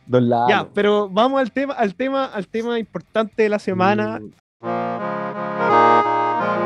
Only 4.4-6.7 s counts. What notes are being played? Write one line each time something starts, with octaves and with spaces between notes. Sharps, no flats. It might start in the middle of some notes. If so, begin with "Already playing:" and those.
A#2 F3 A#3
C#3 F3 G#3
C#3 F3 G#3
A#4
A#2 A#3 D#4 G#4
A#2 A#3 D#4
A#2 F3 G#3 F4